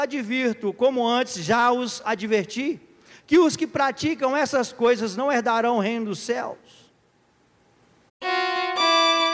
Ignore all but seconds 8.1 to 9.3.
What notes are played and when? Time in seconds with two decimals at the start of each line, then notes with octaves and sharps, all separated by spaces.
8.23 F4 F#4
8.77 E4 D6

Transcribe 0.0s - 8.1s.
advirto, como antes já os adverti, que os que praticam essas coisas não herdarão o reino dos céus.